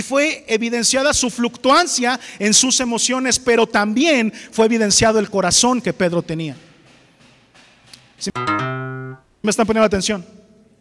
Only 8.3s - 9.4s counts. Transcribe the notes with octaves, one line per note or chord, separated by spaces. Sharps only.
B2
G#2
C3